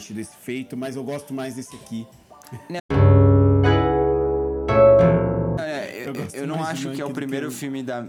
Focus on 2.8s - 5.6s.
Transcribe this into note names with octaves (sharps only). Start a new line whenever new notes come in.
C#2 G2
D#4 E4 G#4 B4 D#5 F#5
A#2 A3 C#5 E5
E1 F3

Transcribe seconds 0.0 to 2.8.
tido esse feito, mas eu gosto mais desse aqui. Não,